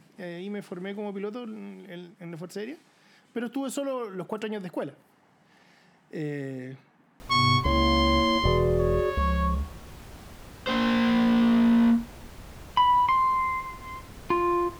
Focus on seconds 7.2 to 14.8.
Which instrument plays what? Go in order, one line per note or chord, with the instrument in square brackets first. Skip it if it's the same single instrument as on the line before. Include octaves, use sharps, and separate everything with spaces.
[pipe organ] G#2 C3 B3 [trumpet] C#6
[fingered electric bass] C#2 [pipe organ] A#3 E4 C#5 [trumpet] C6
[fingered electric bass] E1 B2 E3 [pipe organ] F#4 G#4 D5
[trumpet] C#5
[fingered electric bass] C#2 [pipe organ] F3 C#6
[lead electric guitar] A#3 C5
[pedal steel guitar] B5
C6
F4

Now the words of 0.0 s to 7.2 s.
Eh, y me formé como piloto en, en, la Fuerza Aérea, pero estuve solo los cuatro años de escuela. Eh,